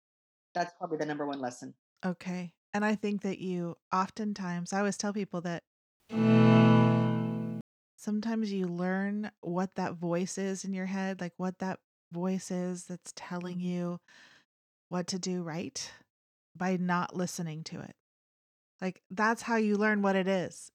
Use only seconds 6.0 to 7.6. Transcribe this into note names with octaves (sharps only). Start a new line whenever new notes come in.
B2 E3 A3